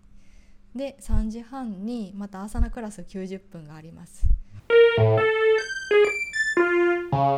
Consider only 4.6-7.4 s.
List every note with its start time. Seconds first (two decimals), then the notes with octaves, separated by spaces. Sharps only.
4.70 A#4
4.97 A2
5.17 A4
5.58 G6
5.91 G#4
6.05 D7
6.33 A6
6.57 F4
7.12 C#3